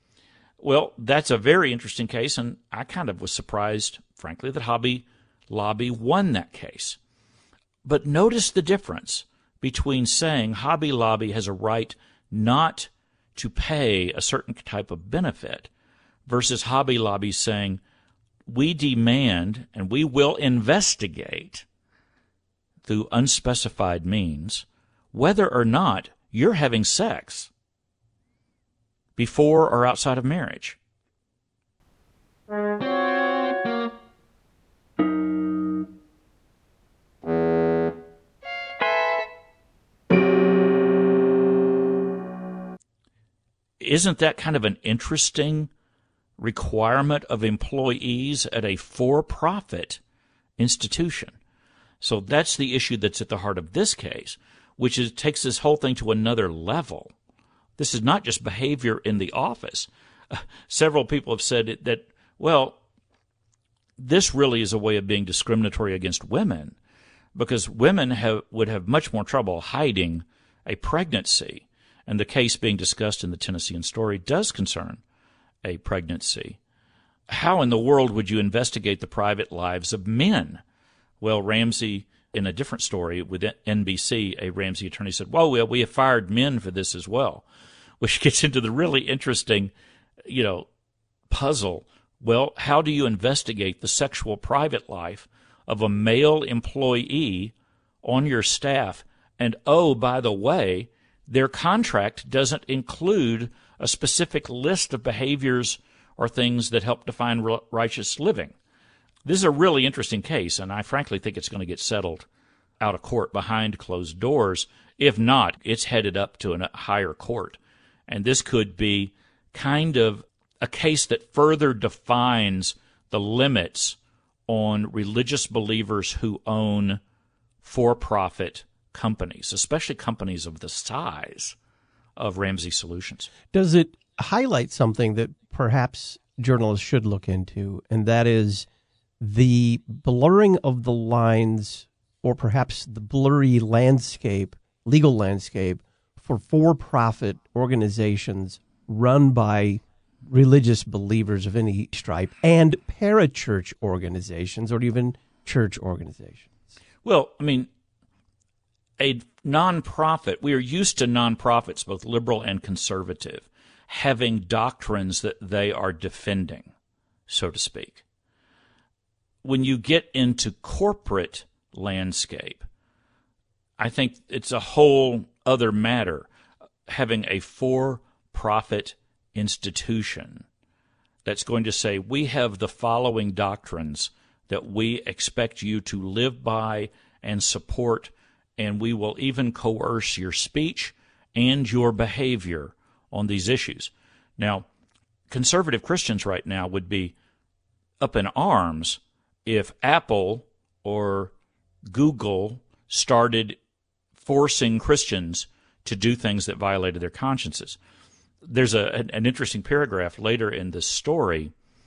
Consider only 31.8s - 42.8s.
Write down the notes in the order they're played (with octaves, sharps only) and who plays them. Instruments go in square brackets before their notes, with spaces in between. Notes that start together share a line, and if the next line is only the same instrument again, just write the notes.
[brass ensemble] G#3
[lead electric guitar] C4 [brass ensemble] F4 F#4 C#5
[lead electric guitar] A#3
[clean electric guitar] F#2 D#4 A#4 E5
[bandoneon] E2
[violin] C#5 F5
[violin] A4 B6 [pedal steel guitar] B4 G#5 C6 [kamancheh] E5
[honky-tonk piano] B1 D7 [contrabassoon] C3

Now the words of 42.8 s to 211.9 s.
Isn't that kind of an interesting requirement of employees at a for profit institution? So that's the issue that's at the heart of this case, which is takes this whole thing to another level. This is not just behavior in the office. Uh, several people have said that, well, this really is a way of being discriminatory against women because women have, would have much more trouble hiding a pregnancy. And the case being discussed in the Tennessean story does concern a pregnancy. How in the world would you investigate the private lives of men? Well, Ramsey, in a different story with NBC, a Ramsey attorney said, well, we have fired men for this as well, which gets into the really interesting, you know, puzzle. Well, how do you investigate the sexual private life of a male employee on your staff? And oh, by the way, their contract doesn't include a specific list of behaviors or things that help define righteous living. This is a really interesting case, and I frankly think it's going to get settled out of court behind closed doors. If not, it's headed up to a higher court. And this could be kind of a case that further defines the limits on religious believers who own for profit companies, especially companies of the size of Ramsey Solutions. Does it highlight something that perhaps journalists should look into, and that is the blurring of the lines, or perhaps the blurry landscape, legal landscape, for for profit organizations run by religious believers of any stripe and parachurch organizations or even church organizations? Well, I mean, a nonprofit, we are used to nonprofits, both liberal and conservative, having doctrines that they are defending, so to speak when you get into corporate landscape, I think it's a whole other matter having a for profit institution that's going to say, we have the following doctrines that we expect you to live by and support, and we will even coerce your speech and your behavior on these issues. Now, conservative Christians right now would be up in arms if Apple or Google started forcing Christians to do things that violated their consciences. There's a, an, an interesting paragraph later in this story